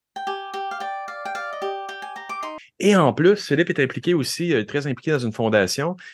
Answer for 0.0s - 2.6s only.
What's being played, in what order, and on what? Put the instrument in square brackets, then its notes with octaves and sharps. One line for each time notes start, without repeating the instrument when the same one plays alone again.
[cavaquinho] G5
G4 G#5
G4 G5
F5
D5 G5
D5 F5
G5
D5 F5
D#5
G4
G4 G5
G#5
G4 A#5
D6
D#4 C6